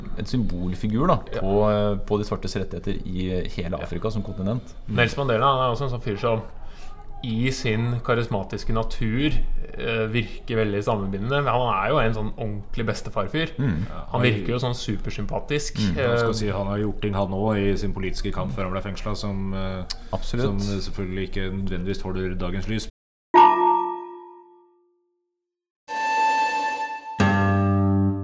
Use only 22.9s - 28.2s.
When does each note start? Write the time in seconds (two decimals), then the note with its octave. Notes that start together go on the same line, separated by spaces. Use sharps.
23.34 F4 E5 A5 A#5 D6
25.91 A5
27.20 G2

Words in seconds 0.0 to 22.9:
en symbolfigur da, på, eh, på de svartes rettigheter i hele Afrika som kontinent. Nels Mandela han er også en sånn fyr som i sin karismatiske natur eh, virker veldig sammenbindende. Men han er jo en sånn ordentlig bestefarfyr. Han virker jo sånn supersympatisk. Eh, skal si Han har gjort ting, han òg, i sin politiske kamp før han ble fengsla, som, eh, som selvfølgelig ikke nødvendigvis tåler dagens lys.